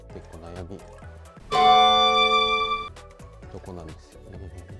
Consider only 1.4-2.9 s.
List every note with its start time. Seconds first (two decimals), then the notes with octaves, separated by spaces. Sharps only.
1.52 A3 C5 F#5 D6